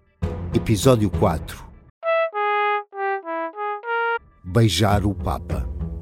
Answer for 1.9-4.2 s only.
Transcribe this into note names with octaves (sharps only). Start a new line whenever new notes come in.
E5
G#4
G4
E4
G#4
A#4